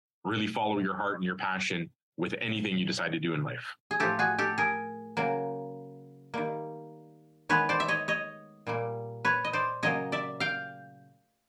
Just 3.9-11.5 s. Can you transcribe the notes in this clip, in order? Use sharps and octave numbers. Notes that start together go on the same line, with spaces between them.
G#4
A2 F3 A3 G4 A4
F#4 G#4
G4 A4
G#4 A#4
C#3 F#3 A#3
D#3 G3 A#3
D#3 G#3 B3 B4 C#5
C5 D5
E5
C#5 D#5
C#5 D#5
A#2 G3 A#3
B4 C#5
D#5
C5 D5
C#3 F#3 A#3 C#5 D#5
D5 E5
F5 G5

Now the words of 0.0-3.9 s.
really follow your heart and your passion with anything you decide to do in life.